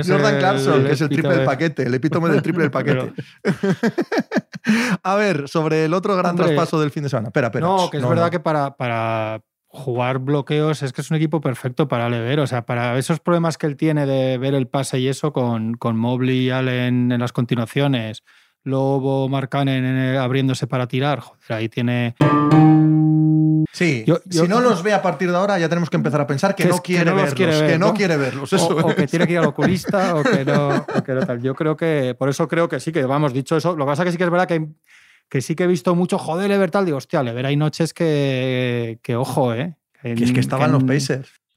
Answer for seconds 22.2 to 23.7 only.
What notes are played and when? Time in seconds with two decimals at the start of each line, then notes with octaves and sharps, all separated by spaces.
22.21 D3
22.51 D#3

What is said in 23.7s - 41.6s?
Sí, si no los ve a partir de ahora ya tenemos que empezar a pensar que, no quiere verlos, que no quiere verlos. o, que tiene que ir al oculista o que no, tal. Yo creo que, por eso creo que sí, que vamos, dicho eso, lo que pasa es que sí que es verdad que, que sí que he visto mucho, joder, Lever tal, digo, hostia, Lever hay noches que, que ojo, ¿eh? Que, es que estaban los Pacers.